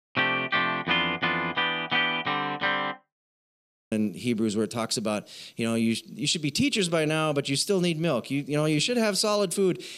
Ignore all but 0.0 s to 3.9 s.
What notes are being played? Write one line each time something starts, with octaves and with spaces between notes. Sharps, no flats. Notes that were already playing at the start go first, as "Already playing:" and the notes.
C3 F3 A3 D4 G4
C3 F3 A3 D4 G4
F2 E3 B3 D4 F4
F2 E3 B3 D4 F4
E3 B3 D4 G4
E3 B3 D4 G4
D3 G3 C4
D3 G3 C4